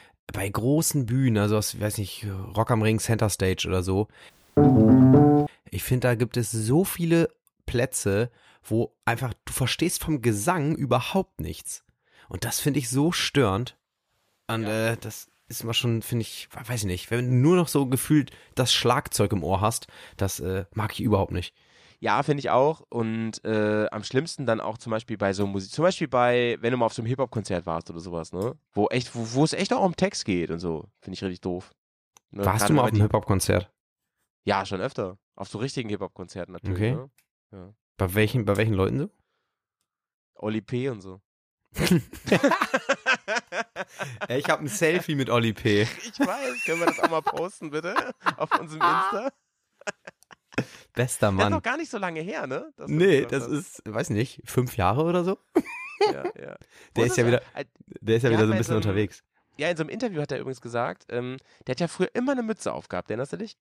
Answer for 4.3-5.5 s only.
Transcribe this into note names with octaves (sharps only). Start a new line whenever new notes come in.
D3
C3
A2
C3
C3
D3